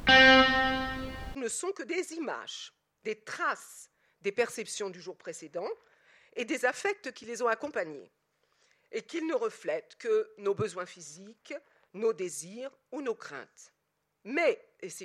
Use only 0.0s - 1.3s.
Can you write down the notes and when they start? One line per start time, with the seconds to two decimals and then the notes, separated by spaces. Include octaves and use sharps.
0.09 C4